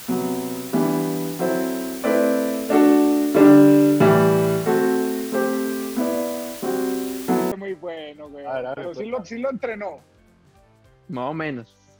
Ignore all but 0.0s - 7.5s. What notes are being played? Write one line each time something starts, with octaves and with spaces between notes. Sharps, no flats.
C3 F#3 B3
E3 G3 B3 D4
F#3 C4 E4 A4 C5
A3 C4 E4 B4 D5
A3 D4 F#4 A4
D3 G3 D4
A2 E3 G3
A3 C4 F#4 A4
A3 C4 G4 C5
B3 E4 B4 D5
G3 C4 F#4
F#3 B3 E4 A4